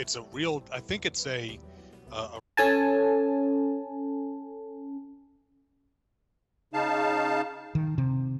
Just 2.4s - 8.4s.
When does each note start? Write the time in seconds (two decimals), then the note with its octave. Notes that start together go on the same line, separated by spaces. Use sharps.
2.57 C#4 A4 G#5 A5
6.73 C#3 D#4 F5 A5
7.75 D#3
7.98 C3